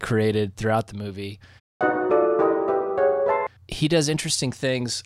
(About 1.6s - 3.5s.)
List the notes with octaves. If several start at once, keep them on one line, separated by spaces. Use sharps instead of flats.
D#4 F#4 B4 D#5 F#5
F4 A4 D5
E4 G4 A#4 D#5
G4 B4 E5
G#4 C#5 F#5
B4 E5 A5 C6